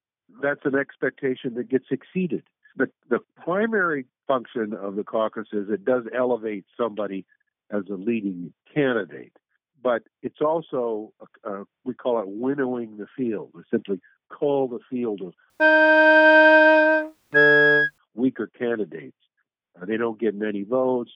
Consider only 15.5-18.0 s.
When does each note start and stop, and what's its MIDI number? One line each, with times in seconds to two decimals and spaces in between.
15.60 17.04 63
15.60 16.99 91
17.35 17.79 50
17.35 17.85 92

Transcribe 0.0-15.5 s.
that's an expectation that gets exceeded. The the primary function of the caucus is it does elevate somebody as a leading candidate, but it's also uh, we call it winnowing the field. We simply cull the field of